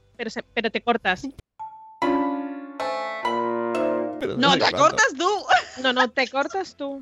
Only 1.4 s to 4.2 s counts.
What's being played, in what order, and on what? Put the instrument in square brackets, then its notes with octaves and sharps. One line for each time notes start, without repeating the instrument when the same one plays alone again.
[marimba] A5
[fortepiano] C#4 D4 F4 [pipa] B5
[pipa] A3 [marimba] C5 G#5
[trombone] A#2 [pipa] B5
[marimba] D#4 C5 D5 [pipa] E5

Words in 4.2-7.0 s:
No, te cortas tú. No, no, te cortas tú.